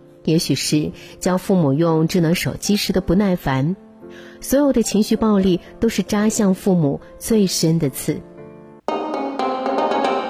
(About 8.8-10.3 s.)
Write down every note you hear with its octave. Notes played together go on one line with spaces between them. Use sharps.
D#4
C#4
C4
C#4
D#4
C#4
C4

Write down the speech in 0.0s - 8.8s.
也许是教父母用智能手机时的不耐烦。所有的情绪暴力都是扎向父母最深的刺。